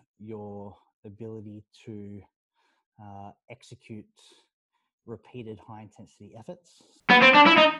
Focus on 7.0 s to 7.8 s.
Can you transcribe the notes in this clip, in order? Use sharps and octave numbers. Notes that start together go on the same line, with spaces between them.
B3
C4
D4
E4
D#4